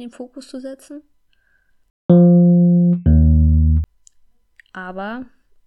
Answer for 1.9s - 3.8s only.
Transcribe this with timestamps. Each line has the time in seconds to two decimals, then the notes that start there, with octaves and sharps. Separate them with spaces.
2.10 F3
3.06 D#2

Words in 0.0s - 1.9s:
den Fokus zu setzen,